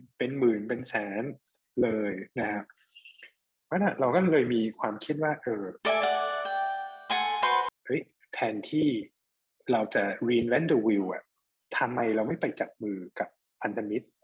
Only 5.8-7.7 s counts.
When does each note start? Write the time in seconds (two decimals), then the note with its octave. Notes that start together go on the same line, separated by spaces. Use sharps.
5.85 A4 D5 E5 G#5
6.02 D5 F#5
6.45 G5
7.10 A4 F#5 G#5 C6
7.42 F#4 B4 C5 C6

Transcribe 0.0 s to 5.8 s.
เป็นหมื่นเป็นแสนเลยนะครับเพราะนั้นเราก็เลยมีความคิดว่า เออ